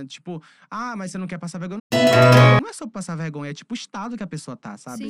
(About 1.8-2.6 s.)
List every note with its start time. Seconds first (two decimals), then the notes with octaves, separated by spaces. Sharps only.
1.92 B3 E5
2.07 E5
2.13 B2
2.22 B4
2.32 G#3 B4
2.37 C#5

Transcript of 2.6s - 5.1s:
Não é só passar vergonha, é tipo o estado que a pessoa tá, sabe?